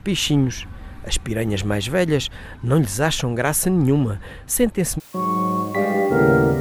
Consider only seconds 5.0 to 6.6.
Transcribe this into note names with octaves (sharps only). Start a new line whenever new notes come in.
G#2 F#3 C#6
G2 G3 G#3 F5 B6
D#2 A2 C#3 B3 A#4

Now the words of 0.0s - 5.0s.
peixinhos. As piranhas mais velhas não lhes acham graça nenhuma, sentem-se